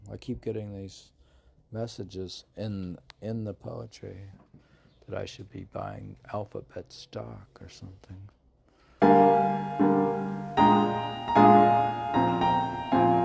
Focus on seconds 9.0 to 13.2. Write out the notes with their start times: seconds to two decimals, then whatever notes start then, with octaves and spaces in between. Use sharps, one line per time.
9.02 D3 G3 A#3 F5 G#5
9.79 D3 G3 A#3
10.57 A#2 G#3 D4 G#4 G5 A#5
11.28 A#5
11.35 A#2 G#3 D4 G#4 F5 G#5
12.14 A#2 F3 C4 A#5
12.41 G5 A#5
12.92 A#2 F3 C4 F5 G#5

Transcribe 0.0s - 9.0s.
I keep getting these messages in in the poetry that I should be buying alphabet stock or something.